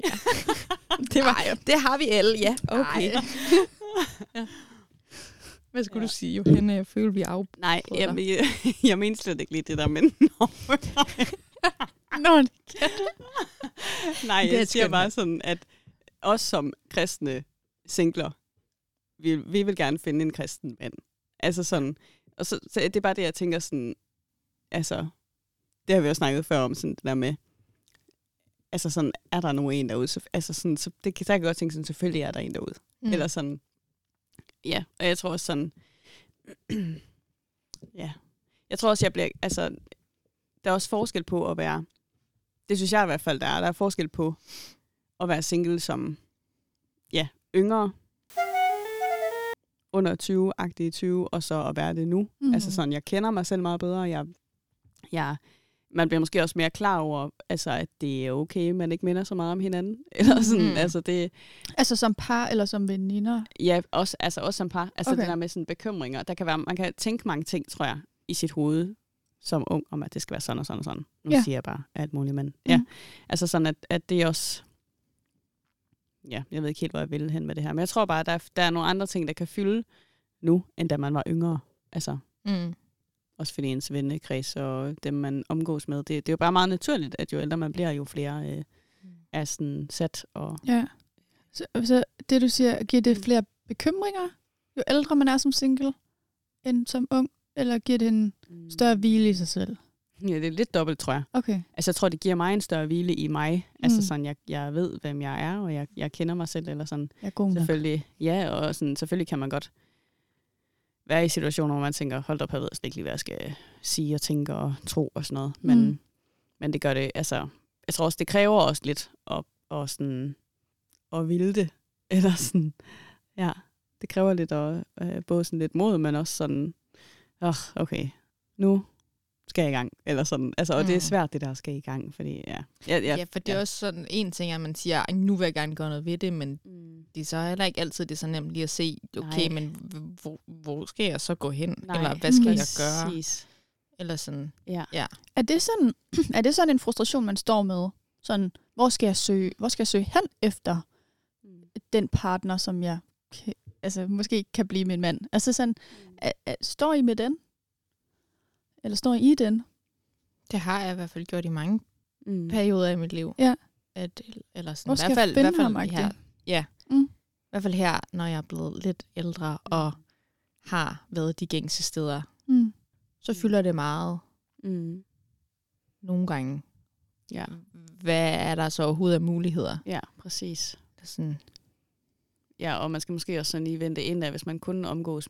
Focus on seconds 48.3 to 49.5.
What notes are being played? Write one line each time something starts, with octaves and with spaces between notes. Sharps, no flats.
G4 F5
F#5
G#4
A4
F#5
F5
E5
A#4